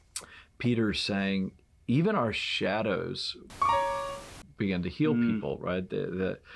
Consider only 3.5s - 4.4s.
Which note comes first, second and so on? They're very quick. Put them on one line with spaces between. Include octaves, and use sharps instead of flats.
C#6 D6 A#5 C#5